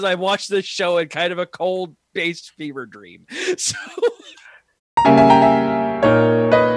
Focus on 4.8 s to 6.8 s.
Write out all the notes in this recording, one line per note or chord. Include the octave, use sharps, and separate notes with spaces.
A#5
C#3 G3 A#3 E5 G#5
E5 G#5
G5 A#5
E5 G#5
A#2 A#3 D#4 A#4 C#5
B4 D#5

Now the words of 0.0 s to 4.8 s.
I watched this show in kind of a cold based fever dream. So